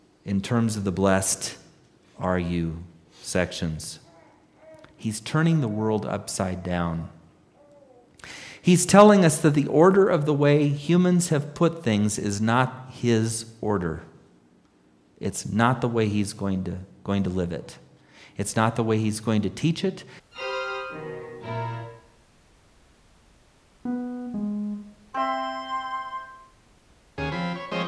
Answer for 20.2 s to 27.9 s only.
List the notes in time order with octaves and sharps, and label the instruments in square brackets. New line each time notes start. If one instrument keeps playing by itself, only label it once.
[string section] G4 C5 B5 D#6 F6
B2 D#3
A#2 E4 A#4
[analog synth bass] B3
G#3
[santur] C4 E5 [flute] C6
[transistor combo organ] D#2 C#4 G#4
F3 C4 B5
C#5
F3 G#3 C4 C5 C#5 D#5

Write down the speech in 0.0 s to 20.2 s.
in terms of the blessed are you sections, he's turning the world upside down. He's telling us that the order of the way humans have put things is not his order. It's not the way he's going to, going to live it. It's not the way he's going to teach it.